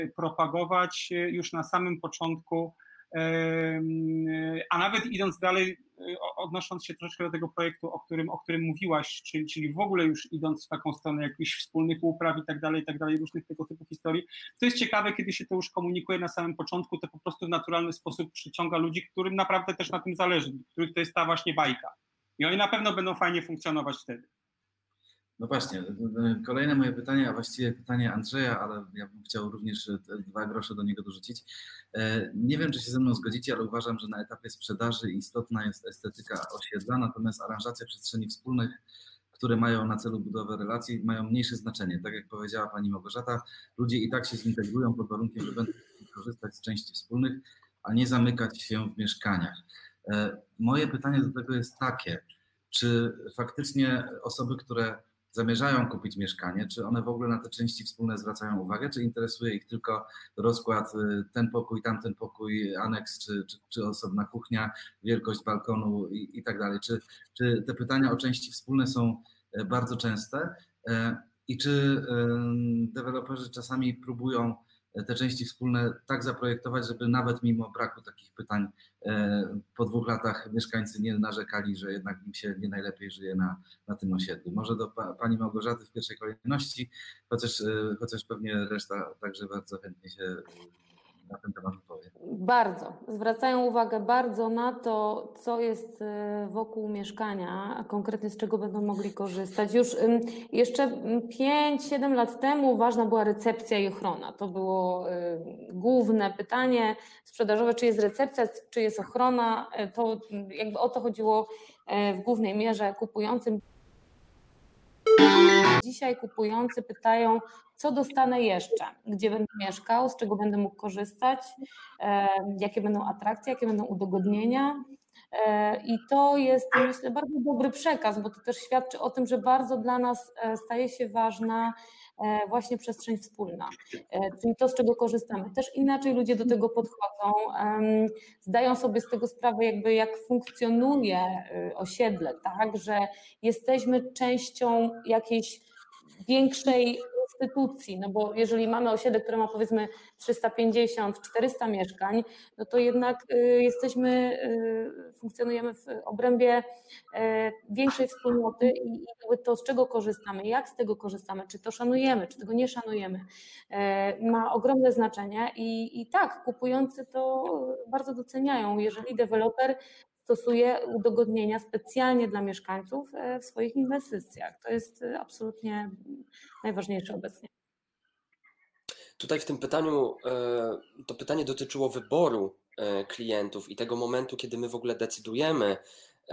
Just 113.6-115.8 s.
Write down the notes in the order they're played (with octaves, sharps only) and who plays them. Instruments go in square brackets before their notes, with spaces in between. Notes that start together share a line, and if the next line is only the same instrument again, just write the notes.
[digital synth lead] A4
[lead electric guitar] G3 [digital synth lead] D4
[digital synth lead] F4
B6
[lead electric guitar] B2 E3 [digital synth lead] F#4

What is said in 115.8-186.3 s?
Dzisiaj kupujący pytają, co dostanę jeszcze, gdzie będę mieszkał, z czego będę mógł korzystać, e, jakie będą atrakcje, jakie będą udogodnienia. E, I to jest, myślę, bardzo dobry przekaz, bo to też świadczy o tym, że bardzo dla nas e, staje się ważna właśnie przestrzeń wspólna, czyli to, z czego korzystamy. Też inaczej ludzie do tego podchodzą, zdają sobie z tego sprawę, jakby jak funkcjonuje osiedle, tak, że jesteśmy częścią jakiejś większej instytucji, no bo jeżeli mamy osiedle, które ma powiedzmy 350-400 mieszkań, no to jednak y, jesteśmy, y, funkcjonujemy w obrębie y, większej wspólnoty i to z czego korzystamy, jak z tego korzystamy, czy to szanujemy, czy tego nie szanujemy, ma ogromne znaczenie i, i tak, kupujący to bardzo doceniają, jeżeli deweloper stosuje udogodnienia specjalnie dla mieszkańców e, w swoich inwestycjach. To jest e, absolutnie najważniejsze obecnie. Tutaj w tym pytaniu e, to pytanie dotyczyło wyboru klientów i tego momentu, kiedy my w ogóle decydujemy